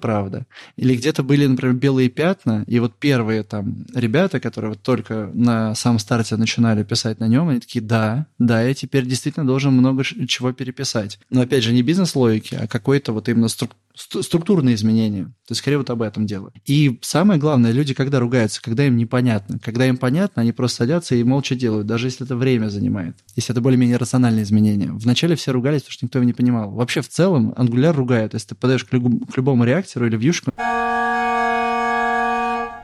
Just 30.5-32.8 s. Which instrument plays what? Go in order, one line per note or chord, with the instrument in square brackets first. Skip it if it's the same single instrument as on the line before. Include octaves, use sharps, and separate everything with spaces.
[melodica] A#3 F#5 G#5